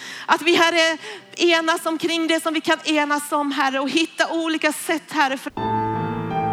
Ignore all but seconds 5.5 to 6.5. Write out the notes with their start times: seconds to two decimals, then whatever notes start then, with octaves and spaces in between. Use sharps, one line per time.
5.57 A2 A5
5.93 E3 A#3
6.30 A2 G5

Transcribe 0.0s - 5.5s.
Att vi Herre enas omkring det som vi kan enas om Herre och hitta olika sätt Herre för